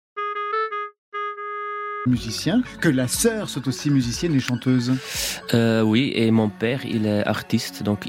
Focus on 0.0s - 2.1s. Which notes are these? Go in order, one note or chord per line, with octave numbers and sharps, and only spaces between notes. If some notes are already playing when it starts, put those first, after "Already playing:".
G#4
G#4
A4
G#4
G#4
G#4